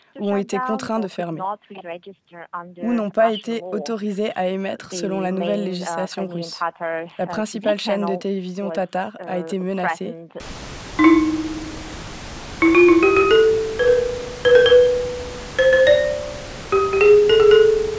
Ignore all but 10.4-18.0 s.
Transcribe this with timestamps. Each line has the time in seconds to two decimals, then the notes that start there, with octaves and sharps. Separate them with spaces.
10.99 D#4
11.04 E4
12.62 E4
12.75 F4
12.89 E4
13.03 G4
13.17 G4
13.31 A4
13.79 B4
13.88 A#4
14.45 B4
14.55 A#4
14.66 B4
15.59 C5
15.73 C5
15.87 D5
16.72 G4
16.93 G4
17.01 G#4
17.29 A4
17.40 G#4
17.51 A4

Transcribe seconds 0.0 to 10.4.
ou ont été contraints de fermer ou n'ont pas été autorisés à émettre selon la nouvelle uh, législation russe. La principale chaîne de télévision tatar a été menacée